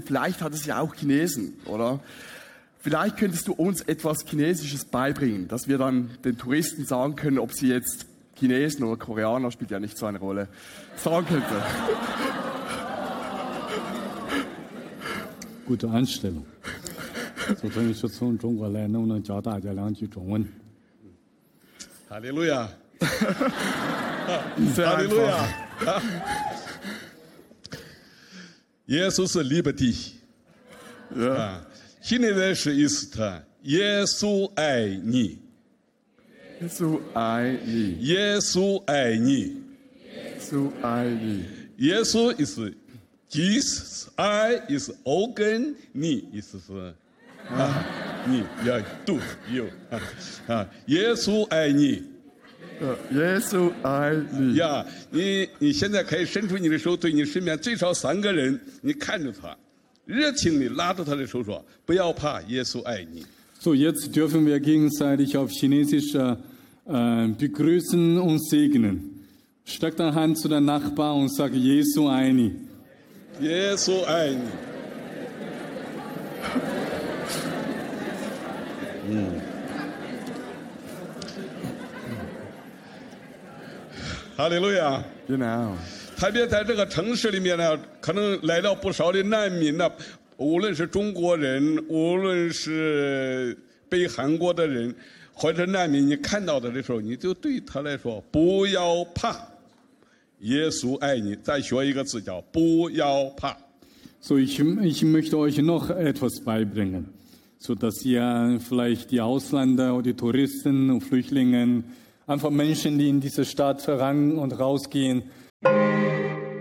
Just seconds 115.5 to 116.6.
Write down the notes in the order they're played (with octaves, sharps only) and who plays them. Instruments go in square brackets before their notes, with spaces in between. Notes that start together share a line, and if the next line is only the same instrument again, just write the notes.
[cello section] D#3 G#3 G4 [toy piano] C5 A5 C6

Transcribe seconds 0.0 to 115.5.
Vielleicht hat es ja auch Chinesen, oder? Vielleicht könntest du uns etwas Chinesisches beibringen, dass wir dann den Touristen sagen können, ob sie jetzt Chinesen oder Koreaner, spielt ja nicht so eine Rolle, sagen könnte. Gute Einstellung. 所以说从中国来，能不能教大家两句中文？哈利路亚哈利路.亚。耶稣是 liberty Ja. 啊，现在的是意思他耶稣爱你，Zu ai ni, 耶稣爱你，zu ai ni. 耶稣 is Jesus I is organ 你意思是 啊，你要 do you 啊 啊，耶稣爱你。Ja, Jesu ai ni. 呀，你你现在可以伸出你的手，对你身边最少三个人，你看着他，热情地拉着他的手说：“不要怕，耶稣爱你。So, jetzt dürfen wir gegenseitig auf Chinesisch äh, äh, begrüßen und segnen. Streck deine Hand zu deinem Nachbar und sag Jesu Eini. ”耶稣嗯，哈利路亚。Genau. 特别在这个城市里面呢，可能来了不少的难民呢，无论是中国人，无论是被韩国的人，或者难民，你看到他的时候，你就对他来说不要怕，耶稣爱你。再学一个字叫不要怕。So, ich, ich möchte euch noch etwas beibringen, sodass ja vielleicht die Ausländer oder die Touristen und Flüchtlinge, einfach Menschen, die in diese Stadt rein und rausgehen,